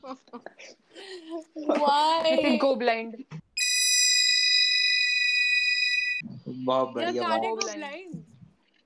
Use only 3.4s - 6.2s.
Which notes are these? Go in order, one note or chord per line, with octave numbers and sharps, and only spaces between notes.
B6 D#7